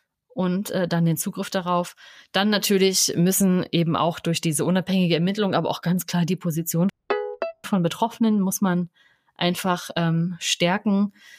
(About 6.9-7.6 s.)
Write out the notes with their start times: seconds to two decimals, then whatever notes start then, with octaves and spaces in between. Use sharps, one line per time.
7.10 G#4 B4
7.42 E5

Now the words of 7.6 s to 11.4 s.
von Betroffenen muss man einfach ähm, stärken.